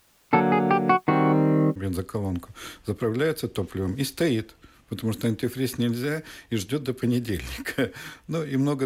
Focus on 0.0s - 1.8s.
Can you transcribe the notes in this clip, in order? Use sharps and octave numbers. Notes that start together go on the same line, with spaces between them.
D3 F#3 A#3 A4
G#4
G4
F#4
D#3 G3 C4 F#4